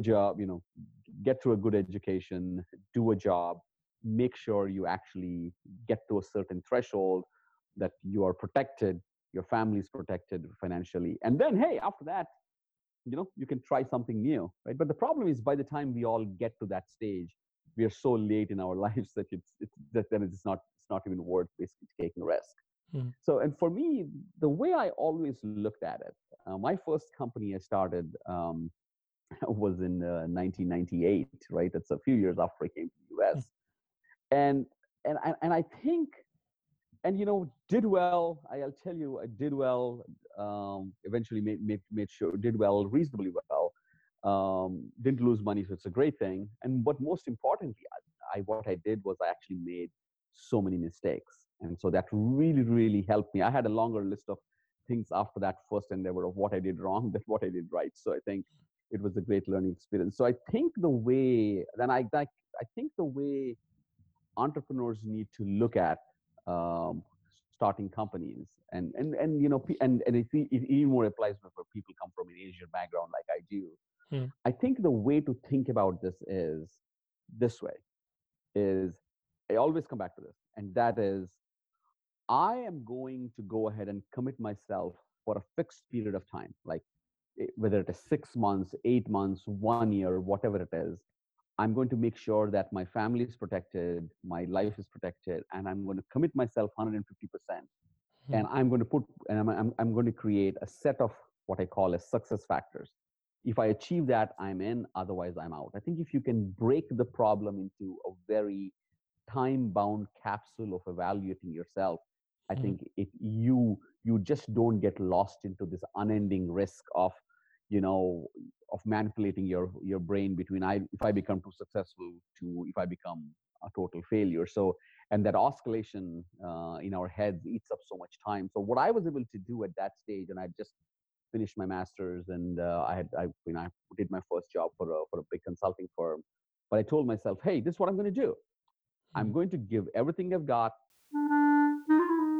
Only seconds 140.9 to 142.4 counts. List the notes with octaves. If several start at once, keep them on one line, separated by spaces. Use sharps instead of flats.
D4
D4
D#4
F4
E4
D#4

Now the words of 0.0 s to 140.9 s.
job you know get to a good education do a job make sure you actually get to a certain threshold that you are protected your family is protected financially. And then hey after that you know you can try something new right? But the problem is by the time we all get to that stage we are so late in our lives that it's, it's that then it's not it's not even worth basically taking a risk. Mm. so and for me the way i always looked at it uh, my first company i started um, was in uh, 1998 right? That's a few years after i came to the us mm. and and I, and I think and you know did well. I'll tell you i did well um, eventually made, made, made sure did well reasonably well um, didn't lose money so it's a great thing. And but most importantly I, I what i did was i actually made so many mistakes. And so that really really helped me. I had a longer list of things after that first endeavor of what i did wrong than what i did right. So i think it was a great learning experience. So i think the way then i i, I think the way entrepreneurs need to look at um, starting companies and and and you know and and it even more applies for people come from an asian background like i do hmm. i think the way to think about this is this way is i always come back to this and that is i am going to go ahead and commit myself for a fixed period of time like whether it is six months eight months one year whatever it is I'm going to make sure that my family is protected, my life is protected, and I'm going to commit myself 150%. Hmm. And I'm going to put, and I'm, I'm, I'm going to create a set of what I call as success factors. If I achieve that, I'm in, otherwise, I'm out. I think if you can break the problem into a very time bound capsule of evaluating yourself, I hmm. think if you you just don't get lost into this unending risk of you know of manipulating your your brain between i if i become too successful to if i become a total failure so and that oscillation uh, in our heads eats up so much time so what i was able to do at that stage and i just finished my masters and uh, i had i you know i did my first job for a for a big consulting firm but i told myself hey this is what i'm going to do i'm hmm. going to give everything i've got